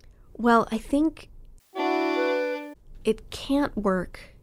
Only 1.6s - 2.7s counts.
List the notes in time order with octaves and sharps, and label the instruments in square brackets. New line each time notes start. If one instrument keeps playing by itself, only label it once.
[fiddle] D4 [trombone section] E4 F#4
[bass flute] B4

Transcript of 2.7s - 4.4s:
it can't work.